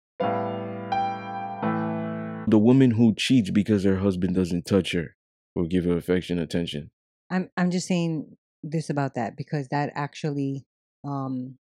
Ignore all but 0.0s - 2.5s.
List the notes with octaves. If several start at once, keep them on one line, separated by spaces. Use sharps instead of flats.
A2 G3 B3 F5
G5
A2 E3 A3